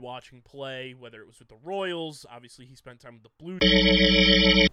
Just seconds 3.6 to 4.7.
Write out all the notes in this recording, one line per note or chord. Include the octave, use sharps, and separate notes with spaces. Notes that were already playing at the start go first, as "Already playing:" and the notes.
A1 F#3 G3 D#4 A4 C#5